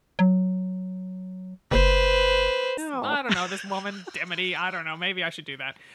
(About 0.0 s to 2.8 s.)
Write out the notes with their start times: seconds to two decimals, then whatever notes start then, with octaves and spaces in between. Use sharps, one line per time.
0.19 F#3
1.71 F#1 B4 C5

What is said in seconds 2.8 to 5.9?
know. I don't know this woman Dimity. I don't know. Maybe I should do that.